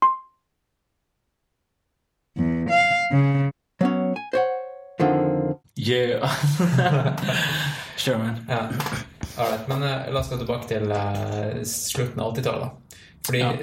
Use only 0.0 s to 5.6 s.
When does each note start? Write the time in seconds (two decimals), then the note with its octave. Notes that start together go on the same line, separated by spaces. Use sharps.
0.02 C6
2.37 E2
2.70 F5
3.13 C#3
3.81 F#3 B3 C#4
4.16 G#5
4.33 C5 C#5 F#5
5.00 F2 D3 D#3 F3